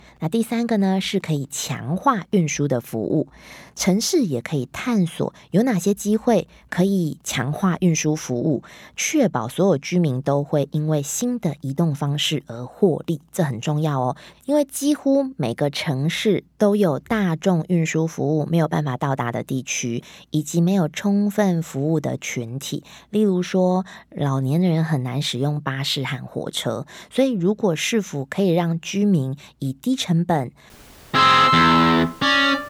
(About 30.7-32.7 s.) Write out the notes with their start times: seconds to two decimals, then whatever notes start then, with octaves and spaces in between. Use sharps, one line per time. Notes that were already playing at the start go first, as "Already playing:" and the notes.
31.15 C4 G#4 C6 E6
31.53 E2
32.22 C#4 D5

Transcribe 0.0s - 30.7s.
那第三个呢，是可以强化运输的服务，城市也可以探索有哪些机会可以强化运输服务，确保所有居民都会因为新的移动方式而获利，这很重要哦，因为几乎每个城市都有大众。重运输服务没有办法到达的地区，以及没有充分服务的群体，例如说老年人很难使用巴士和火车，所以如果市府可以让居民以低成本、